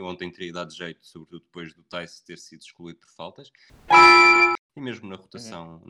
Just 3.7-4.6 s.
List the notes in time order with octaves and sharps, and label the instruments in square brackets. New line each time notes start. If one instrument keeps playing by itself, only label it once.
[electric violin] F4 D7 [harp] G#5 B5 E6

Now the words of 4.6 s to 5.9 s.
e mesmo na rotação, uhum.